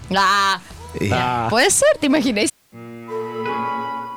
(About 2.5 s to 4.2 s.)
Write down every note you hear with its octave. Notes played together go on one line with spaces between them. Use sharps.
A#2
A4 B5
C#4 G#4 B4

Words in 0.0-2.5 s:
ah. Ah. Puede ser, ¿te imagináis?